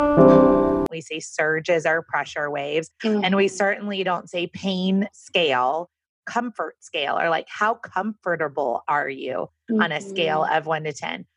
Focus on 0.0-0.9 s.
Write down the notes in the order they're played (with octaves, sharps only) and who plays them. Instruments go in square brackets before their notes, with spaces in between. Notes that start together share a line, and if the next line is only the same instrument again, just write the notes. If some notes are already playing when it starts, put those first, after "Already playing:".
Already playing: [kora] D4
[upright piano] E3 G3 C4